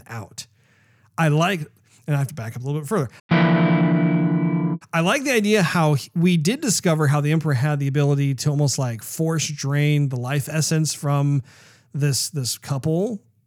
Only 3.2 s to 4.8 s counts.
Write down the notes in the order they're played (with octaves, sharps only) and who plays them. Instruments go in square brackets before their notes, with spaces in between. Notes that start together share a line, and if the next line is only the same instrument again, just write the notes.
[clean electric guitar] D3 E3 F3 A#3 D4 E4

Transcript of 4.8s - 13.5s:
I like the idea how we did discover how the emperor had the ability to almost like force drain the life essence from this this couple.